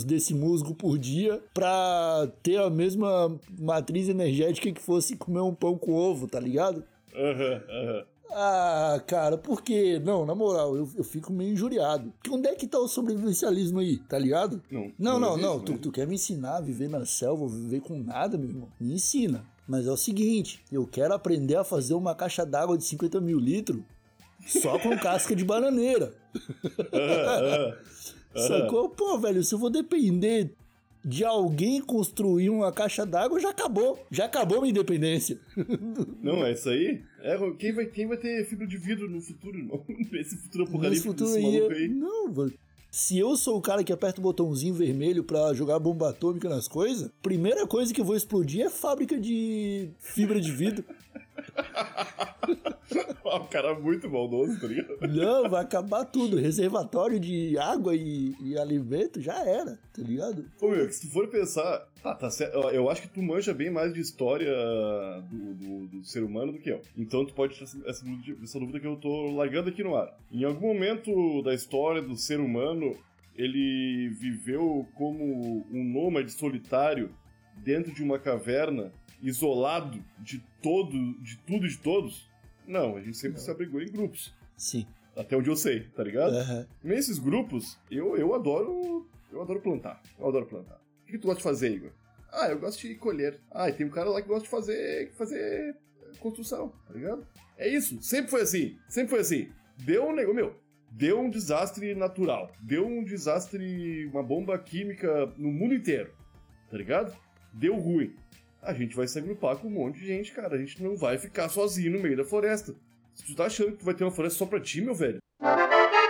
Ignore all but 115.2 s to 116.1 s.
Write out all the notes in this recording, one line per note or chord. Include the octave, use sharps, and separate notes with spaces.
C3 A3 C4 D4
F4 G4 C5
F4 A4 D5 E5 B5
G#4 A4 G#5 A#5